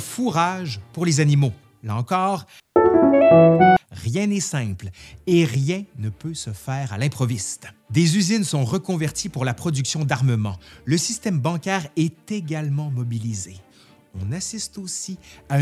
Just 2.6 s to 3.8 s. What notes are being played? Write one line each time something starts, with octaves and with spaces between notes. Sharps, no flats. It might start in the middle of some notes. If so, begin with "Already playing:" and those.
A4
F#4
E4
C#4
C#5
E5
E3
F#3 F#5